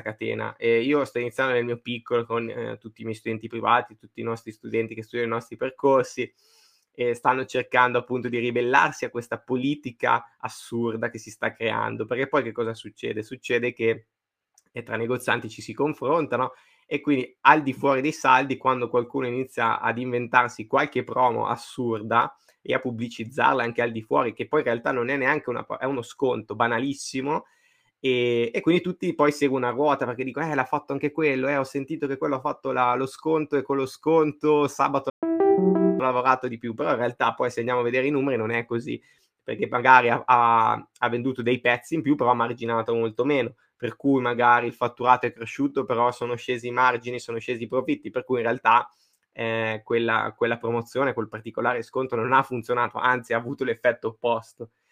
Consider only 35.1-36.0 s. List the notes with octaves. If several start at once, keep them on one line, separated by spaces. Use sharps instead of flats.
E4
G4
F#3
E4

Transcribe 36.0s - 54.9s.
ha lavorato di più, però in realtà poi se andiamo a vedere i numeri non è così, perché magari ha, ha, ha venduto dei pezzi in più, però ha marginato molto meno, per cui magari il fatturato è cresciuto, però sono scesi i margini, sono scesi i profitti, per cui in realtà eh, quella, quella promozione, quel particolare sconto non ha funzionato, anzi ha avuto l'effetto opposto.